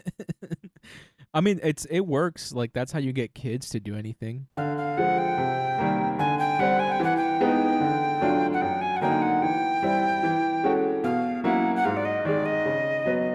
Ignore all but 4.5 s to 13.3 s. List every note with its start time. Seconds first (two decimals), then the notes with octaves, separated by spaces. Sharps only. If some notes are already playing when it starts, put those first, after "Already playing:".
4.57 D3 F5
4.77 F5
4.97 F3 G#3 F#5
5.18 G5
5.38 C3
5.78 D#3 G3 A#3
6.19 D3 G#5
6.39 G5
6.59 G3 C4 F#5
6.79 G#5
6.91 G5
7.00 E3 F#5
7.16 G5
7.40 G#3 B3 D#4
7.80 D3
8.21 F#3 A3 D4 F4
8.53 F#5
8.61 F#2 G5
8.81 G#5
8.96 F#5
9.02 D3 F#3 A#3 D#4 G5
9.22 F#5
9.42 E3 G5
9.82 G3 C4 E4
10.23 E3
10.63 G#3 C#4 F#4 A4
11.03 B2 F5
11.44 F#3 A#3 C#4 E4 F#5
11.76 F#5
11.85 G#2 F5
11.96 D5
12.05 D#5
12.25 D#3 G#3 D5
12.45 D#5
12.66 C#3
13.06 F#3 B3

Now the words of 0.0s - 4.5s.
I mean, it's it works. Like that's how you get kids to do anything.